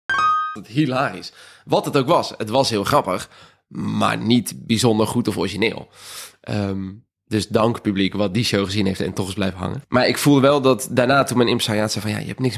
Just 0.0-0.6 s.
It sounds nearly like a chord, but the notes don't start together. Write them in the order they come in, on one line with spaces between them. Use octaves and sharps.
G6 C#6 D#6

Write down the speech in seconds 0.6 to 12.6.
het hilarisch. Wat het ook was, het was heel grappig, maar niet bijzonder goed of origineel. Ehm, dus dank publiek wat die show gezien heeft en toch is blijven hangen. Maar ik voelde wel dat daarna toen mijn imsaiaat zei van ja, je hebt niks